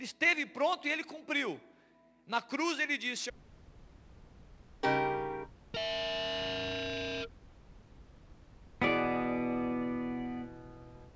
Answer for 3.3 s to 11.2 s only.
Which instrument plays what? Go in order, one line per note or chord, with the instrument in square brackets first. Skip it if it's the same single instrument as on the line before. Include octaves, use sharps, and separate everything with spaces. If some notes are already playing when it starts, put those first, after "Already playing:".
[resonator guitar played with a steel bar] C#3 G3 D#4 G4 A#4
[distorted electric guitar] A#4 E5
[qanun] B2 E3 G#4 [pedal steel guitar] B3 D5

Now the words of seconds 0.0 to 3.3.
esteve pronto e ele cumpriu. Na cruz ele disse,